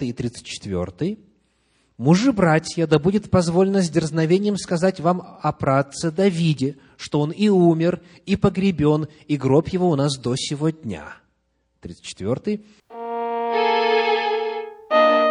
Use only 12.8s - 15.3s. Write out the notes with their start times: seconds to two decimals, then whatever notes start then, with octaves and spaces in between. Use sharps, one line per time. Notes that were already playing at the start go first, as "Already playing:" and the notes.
12.96 A#3
13.54 G#4 A4 G#5
14.92 A#3 D4 D#5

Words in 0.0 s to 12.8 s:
и 34. «Мужи, братья, да будет позволено с дерзновением сказать вам о праотце Давиде, что он и умер, и погребен, и гроб его у нас до сего дня». 34.